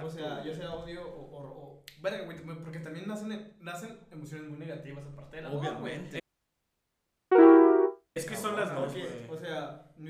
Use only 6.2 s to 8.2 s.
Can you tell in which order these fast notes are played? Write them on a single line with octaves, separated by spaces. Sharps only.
F#4 A#4 E4 G4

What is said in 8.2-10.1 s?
Es que son las dos, o sea,